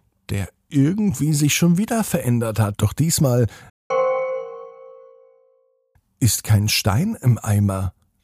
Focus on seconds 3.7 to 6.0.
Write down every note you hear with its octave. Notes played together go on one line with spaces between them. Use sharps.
A#4 C5 F#5 G5 C6 C#6